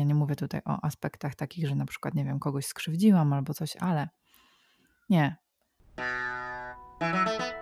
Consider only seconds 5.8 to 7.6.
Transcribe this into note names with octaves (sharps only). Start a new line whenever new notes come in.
B2
E3
F#3
A3
B3